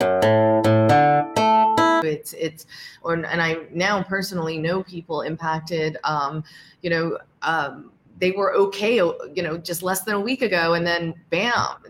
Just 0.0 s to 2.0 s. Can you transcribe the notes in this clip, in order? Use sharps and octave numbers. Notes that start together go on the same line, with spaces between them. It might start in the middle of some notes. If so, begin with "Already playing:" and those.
F#2
A2
A2
D3
A3
E4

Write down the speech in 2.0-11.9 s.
It's it's or and I now personally know people impacted. Um, you know. Um, they were okay, you know, just less than a week ago, and then bam,